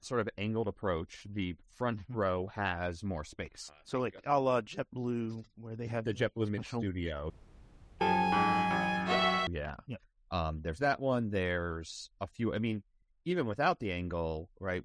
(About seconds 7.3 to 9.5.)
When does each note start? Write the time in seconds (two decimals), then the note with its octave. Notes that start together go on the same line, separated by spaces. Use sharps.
8.01 F#2 F3 G4 A4 G#5
8.32 F2 G#2
8.70 A1
9.08 F#4 E5